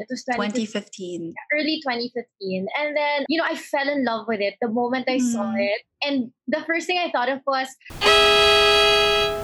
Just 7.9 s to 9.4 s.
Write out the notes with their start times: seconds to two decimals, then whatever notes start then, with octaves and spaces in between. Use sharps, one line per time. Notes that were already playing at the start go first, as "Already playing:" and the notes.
8.02 G#4 E5